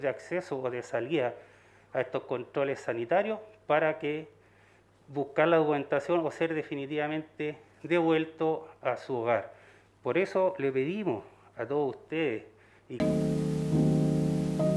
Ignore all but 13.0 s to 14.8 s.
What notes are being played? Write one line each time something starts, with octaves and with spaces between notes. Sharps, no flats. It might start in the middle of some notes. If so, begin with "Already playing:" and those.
Already playing: D#2 D#3 F#3 A3 C4 D#5
D#2 D#3 F#3 A3 C4
D#3 F#3 D#5